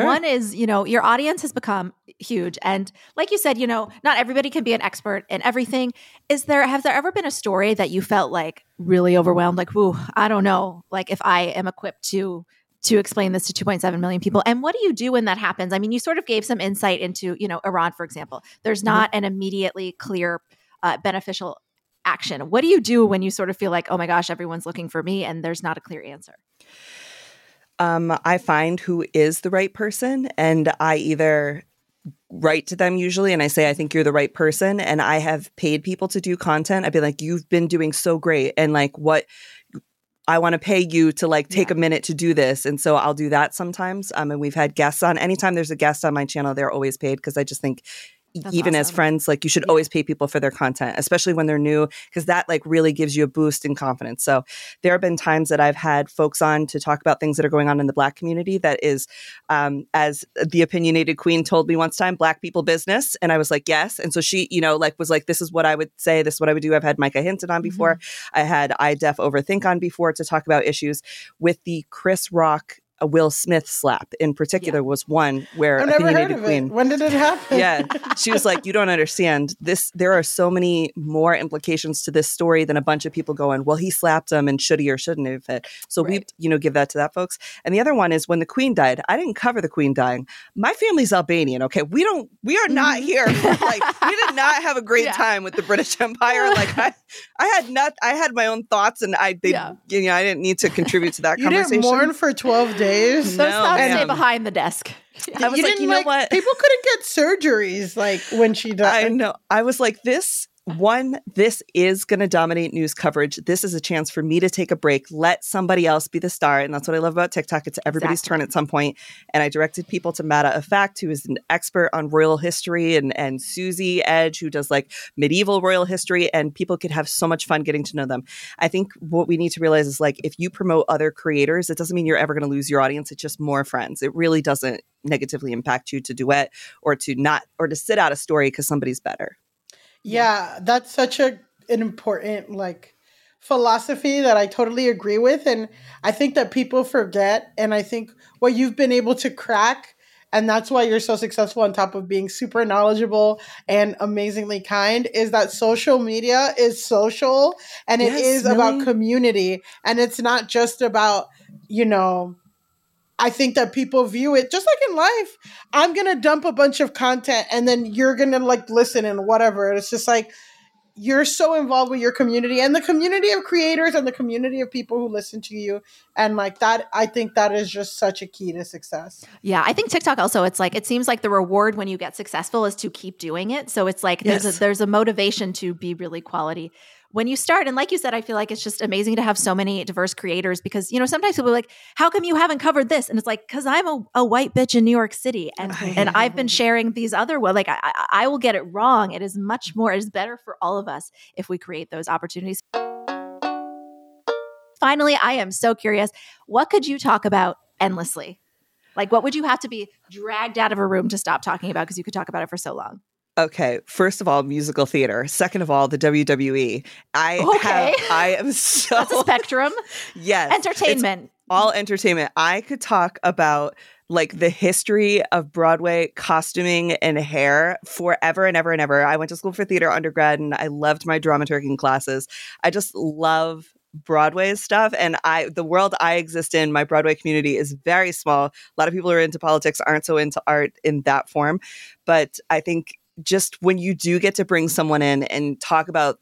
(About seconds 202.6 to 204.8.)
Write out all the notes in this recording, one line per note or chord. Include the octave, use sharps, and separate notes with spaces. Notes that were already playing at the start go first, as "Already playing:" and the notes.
A#3 F#4
F#3 C#4
D4 F#4
A#4 D5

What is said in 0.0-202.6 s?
One is, you know, your audience has become huge, and like you said, you know, not everybody can be an expert in everything. Is there have there ever been a story that you felt like really overwhelmed, like, "Whoo, I don't know, like if I am equipped to to explain this to 2.7 million people?" And what do you do when that happens? I mean, you sort of gave some insight into, you know, Iran, for example. There's not an immediately clear uh, beneficial action. What do you do when you sort of feel like, "Oh my gosh, everyone's looking for me," and there's not a clear answer? Um, I find who is the right person, and I either write to them usually and I say, I think you're the right person. And I have paid people to do content. I'd be like, you've been doing so great. And like, what I want to pay you to like take a minute to do this. And so I'll do that sometimes. Um, and we've had guests on. Anytime there's a guest on my channel, they're always paid because I just think That's even as friends, like you should always pay people for their content, especially when they're new, because that like really gives you a boost in confidence. So there have been times that I've had folks on to talk about things that are going on in the Black community that is, um, as the opinionated queen told me once time, Black people business. And I was like, yes. And so she, you know, like was like, this is what I would say, this is what I would do. I've had Micah Hinton on before. I had I iDef Overthink on before to talk about issues with the Chris Rock. A Will Smith slap in particular was one where I've never heard opinionated of queen it. When did it happen? yeah. She was like you don't understand. This there are so many more implications to this story than a bunch of people going well he slapped him and should he or shouldn't have it so we you know give that to that folks. And the other one is when the queen died. I didn't cover the queen dying. My family's albanian okay? We don't we are not mm-hmm. here like we did not have a great time with the british empire. Like i i had not i had my own thoughts and i they, you know i didn't need to contribute to that You conversation. didn't mourn for 12 days? Those thoughts stay behind the desk. I was you like, didn't you know like, what? People couldn't get surgeries like when she died. I know. I was like, this one, this is going to dominate news coverage. This is a chance for me to take a break, let somebody else be the star. And that's what I love about TikTok. It's everybody's turn at some point. And I directed people to Mata Effect, who is an expert on royal history, and, and Susie Edge, who does like medieval royal history. And people could have so much fun getting to know them. I think what we need to realize is like, if you promote other creators, it doesn't mean you're ever going to lose your audience. It's just more friends. It really doesn't negatively impact you to duet or to not, or to sit out a story because somebody's better. Yeah, that's such a an important like philosophy that I totally agree with and I think that people forget and I think what you've been able to crack and that's why you're so successful on top of being super knowledgeable and amazingly kind is that social media is social and it Yes, is about community and it's not just about you know I think that people view it just like in life. I'm gonna dump a bunch of content and then you're gonna like listen and whatever. It's just like you're so involved with your community and the community of creators and the community of people who listen to you. And like that, I think that is just such a key to success. Yeah, I think TikTok also it's like it seems like the reward when you get successful is to keep doing it. So it's like there's a there's a motivation to be really quality when you start. And like you said, I feel like it's just amazing to have so many diverse creators because you know sometimes people are like, "How come you haven't covered this?" And it's like, "Cause I'm a, a white bitch in New York City, and and I've been sharing these other well, like I, I I will get it wrong. It is much more. It is better for all of us if we create those opportunities.